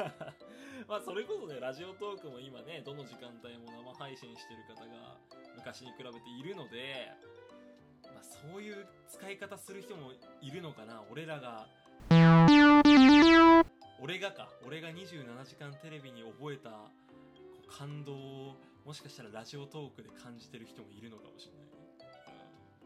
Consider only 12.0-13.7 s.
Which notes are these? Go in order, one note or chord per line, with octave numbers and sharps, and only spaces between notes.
E3
D4
D4
C4
D4
E4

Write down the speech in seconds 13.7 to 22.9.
俺がか俺が27時間テレビに覚えた 感動をもしかしたらラジオトークで感じてる人もいるのかもしれない、